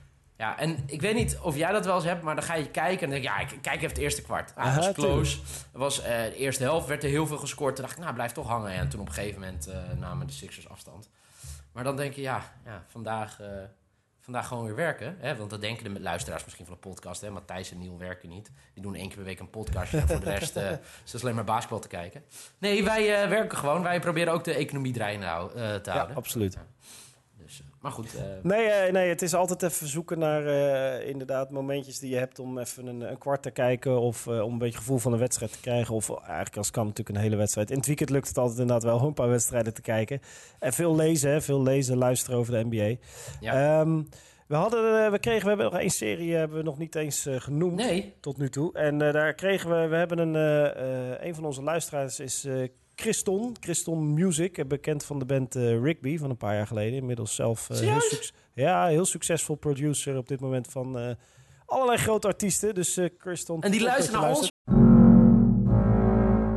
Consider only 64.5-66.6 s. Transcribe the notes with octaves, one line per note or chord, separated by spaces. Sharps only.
F#1 A#2 G3
A1